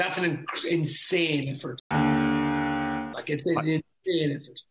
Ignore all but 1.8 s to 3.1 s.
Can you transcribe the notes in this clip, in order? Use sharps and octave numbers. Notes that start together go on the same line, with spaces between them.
D#2 D3